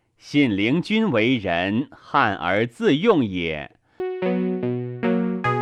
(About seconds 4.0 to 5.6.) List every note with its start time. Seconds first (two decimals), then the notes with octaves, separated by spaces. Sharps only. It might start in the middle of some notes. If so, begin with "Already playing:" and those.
Already playing: F#4
4.22 F#3 B3
4.63 B2
5.03 F#3 A#3
5.44 B2 G#4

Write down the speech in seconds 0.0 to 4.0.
：“信陵君为人汉而自用也，